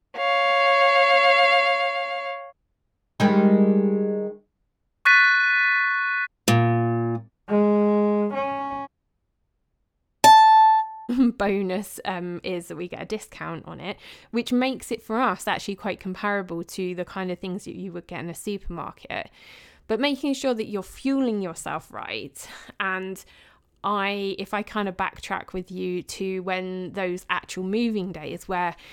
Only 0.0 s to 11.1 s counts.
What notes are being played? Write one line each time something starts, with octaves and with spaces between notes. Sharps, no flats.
C#5 F5
D#3 G3 G#3
C#6 F#6 A6 B6 D#7
A#2
G#3
C#4
A5